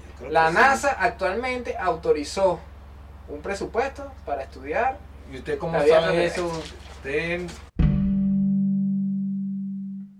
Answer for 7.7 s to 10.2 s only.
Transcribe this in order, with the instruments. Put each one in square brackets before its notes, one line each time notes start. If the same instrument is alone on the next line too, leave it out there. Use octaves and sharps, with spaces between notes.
[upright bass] D3 G3